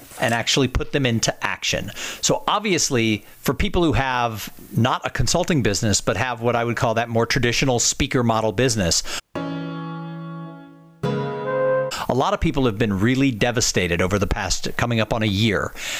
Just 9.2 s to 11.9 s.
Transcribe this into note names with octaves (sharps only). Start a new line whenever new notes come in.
E3 C#4
C#3 G#3 A#3 B4
C5